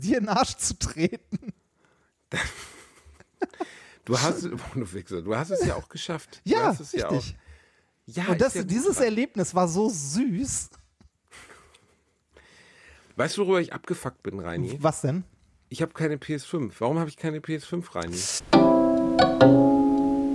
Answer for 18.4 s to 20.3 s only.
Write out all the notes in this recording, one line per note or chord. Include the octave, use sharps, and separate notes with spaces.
G3 C4 D4 E4 C#5
C#5 F#5
C3 C#4 G#4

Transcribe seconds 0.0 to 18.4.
dir in den Arsch zu treten. Du hast, oh, du Wichser, du hast es ja auch geschafft. Du Ja, hast es ja richtig. auch. Ja, und das, ja dieses. Erlebnis war so süß. Weißt du, worüber ich abgefuckt bin, Reini? Was denn? Ich habe keine PS5. Warum habe ich keine PS5, Reini?